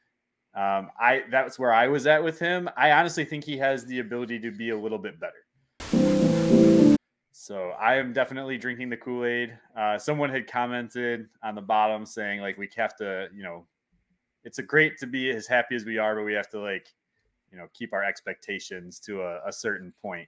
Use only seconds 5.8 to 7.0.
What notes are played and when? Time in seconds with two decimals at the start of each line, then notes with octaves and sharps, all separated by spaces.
5.92 G2 E3 C4 E4
6.20 A2 E3 C4
6.49 A2 E3 G3 C4
6.78 D3 A3 D4